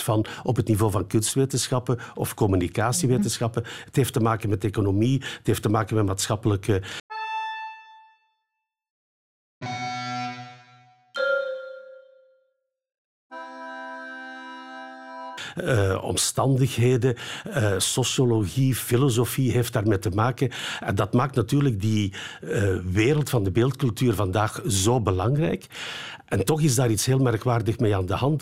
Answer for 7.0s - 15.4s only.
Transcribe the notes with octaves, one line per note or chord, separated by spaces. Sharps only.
A5
B2 F#5
C5 C#5 F6 G7
C4 E4 G5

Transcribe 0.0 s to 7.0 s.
van op het niveau van kunstwetenschappen of communicatiewetenschappen. Het heeft te maken met economie, het heeft te maken met maatschappelijke